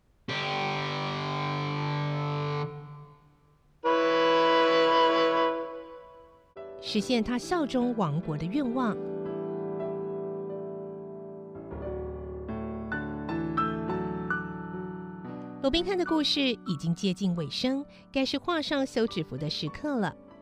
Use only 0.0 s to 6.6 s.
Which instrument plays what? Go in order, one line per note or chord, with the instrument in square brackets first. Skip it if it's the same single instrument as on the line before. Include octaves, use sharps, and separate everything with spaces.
[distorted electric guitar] D3 G4
[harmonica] E4 B4 C#5